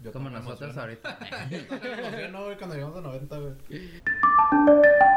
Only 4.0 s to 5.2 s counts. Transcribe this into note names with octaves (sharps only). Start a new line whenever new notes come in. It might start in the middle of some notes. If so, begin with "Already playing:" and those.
A6
D6
A5
D4
D5
A6
G5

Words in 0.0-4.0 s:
Yo Como nosotros ahorita. Emociono, güey, cuando llegamos a 90, güey.